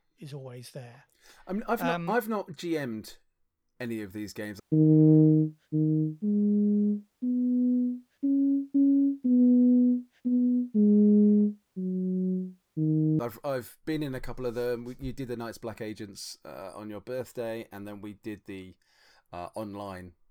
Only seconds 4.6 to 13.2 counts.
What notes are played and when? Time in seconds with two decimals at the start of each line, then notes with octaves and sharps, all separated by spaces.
4.72 D#3
5.73 D#3
6.23 G#3
7.23 B3
8.23 C#4
8.74 C#4
9.25 B3
10.25 B3
10.75 G#3
11.77 F#3
12.77 D#3